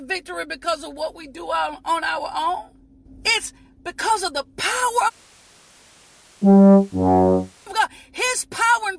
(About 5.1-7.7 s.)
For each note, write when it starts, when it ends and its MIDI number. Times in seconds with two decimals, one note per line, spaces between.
6.43 6.76 55
6.95 7.37 42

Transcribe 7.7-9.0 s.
of God. His power in